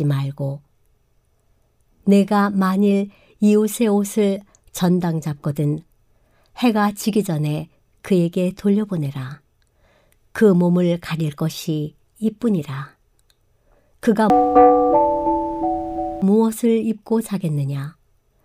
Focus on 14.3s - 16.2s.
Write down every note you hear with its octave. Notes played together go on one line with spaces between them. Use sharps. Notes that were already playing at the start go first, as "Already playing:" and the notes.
Already playing: D4 B4 F#5 D6
D4 B4 F#5 D6
E4 D5 A5
E4 D5 A5
E4 D5 F#5
E4 D5 F#5